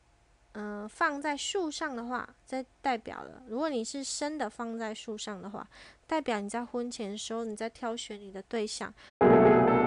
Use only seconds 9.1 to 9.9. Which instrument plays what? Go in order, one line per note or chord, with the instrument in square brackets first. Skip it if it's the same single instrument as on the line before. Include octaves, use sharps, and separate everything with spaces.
[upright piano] C2 B2 F#3 A3 G#4
A4
G#4
A4